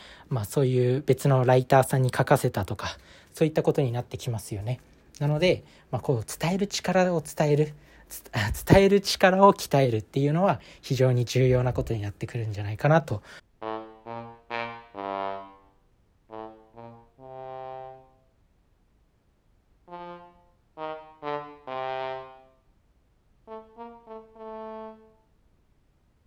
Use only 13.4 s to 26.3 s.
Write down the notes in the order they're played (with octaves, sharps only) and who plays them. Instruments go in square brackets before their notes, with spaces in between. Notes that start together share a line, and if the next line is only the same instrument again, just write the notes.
[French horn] A2
A#2
A#2
G2
A2
A#2
C3
F3
D#3
D3
C3
A3
A#3
A3
A3